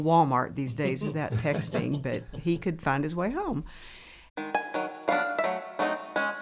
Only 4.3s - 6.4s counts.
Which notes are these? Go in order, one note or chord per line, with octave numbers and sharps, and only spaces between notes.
D#3 G#3
G#5
D#3 F#3
F#3 B3 D4 F5
E5
F#3 A3
F#3 A3 C4 D#4
G#3 C#4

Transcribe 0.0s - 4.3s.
Walmart these days without texting, but he could find his way home.